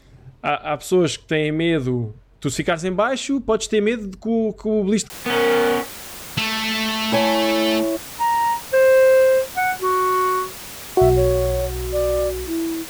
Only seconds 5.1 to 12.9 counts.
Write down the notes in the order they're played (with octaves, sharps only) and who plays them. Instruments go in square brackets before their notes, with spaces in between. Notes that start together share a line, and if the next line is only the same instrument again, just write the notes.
[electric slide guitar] B3 C#4 [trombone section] A#4
[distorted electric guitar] A3
[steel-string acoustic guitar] E4 C#5 G#5
[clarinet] A#5
C5
F#5
F#4
[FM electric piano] B1 F#4 [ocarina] E5
[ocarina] C#5
D5
E4